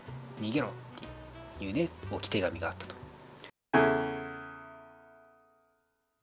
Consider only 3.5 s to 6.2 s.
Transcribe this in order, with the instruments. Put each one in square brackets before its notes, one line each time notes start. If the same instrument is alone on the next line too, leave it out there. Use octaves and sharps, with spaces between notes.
[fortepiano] E2 C#3 A3 G#5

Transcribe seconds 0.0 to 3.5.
逃げろっていうね置き手紙があったと。